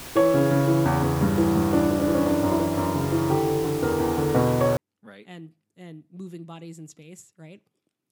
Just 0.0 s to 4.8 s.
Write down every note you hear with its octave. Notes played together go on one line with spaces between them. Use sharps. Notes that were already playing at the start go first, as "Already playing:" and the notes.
E3 C#5
C#3
C#3
E3
E2
E2
G2
E3
G2
E3 D4
E3
D4
E3
C#4
F#2 D4
F#2
E4
E3
F#2
C#3
E3
D3 G4
D3
D3
E2 A#4
E2
D3
B2 B4
C#5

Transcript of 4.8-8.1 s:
right? and and moving bodies in space, right?